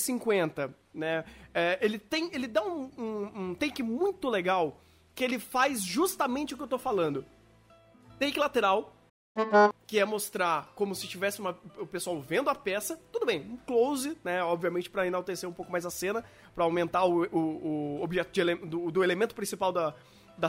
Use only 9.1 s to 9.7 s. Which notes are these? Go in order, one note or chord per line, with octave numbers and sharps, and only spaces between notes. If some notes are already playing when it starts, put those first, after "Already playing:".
A3
G#3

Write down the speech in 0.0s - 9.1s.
50, né? É, ele tem. Ele dá um, um, um take muito legal que ele faz justamente o que eu tô falando. Take lateral,